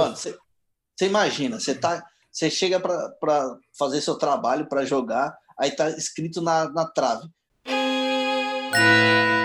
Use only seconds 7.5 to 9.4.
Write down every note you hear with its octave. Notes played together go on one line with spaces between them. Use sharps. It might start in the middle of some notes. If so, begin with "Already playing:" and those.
C4 G#4
A2 E4 B4 F5 F#6 A#6 F7